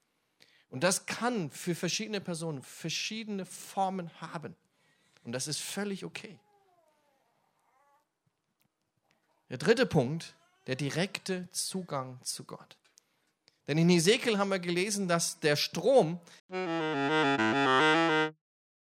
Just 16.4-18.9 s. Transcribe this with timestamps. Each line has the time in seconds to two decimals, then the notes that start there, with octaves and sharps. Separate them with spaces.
16.52 F#3
16.66 E3
16.80 D#3
16.94 C#3
17.09 D#3
17.24 C#3
17.38 A2
17.53 C#3
17.66 C3
17.80 D#3
17.94 E3
18.09 D#3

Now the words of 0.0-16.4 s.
Und das kann für verschiedene Personen verschiedene Formen haben. Und das ist völlig okay. Der dritte Punkt, der direkte Zugang zu Gott. Denn in Hesekiel haben wir gelesen, dass der Strom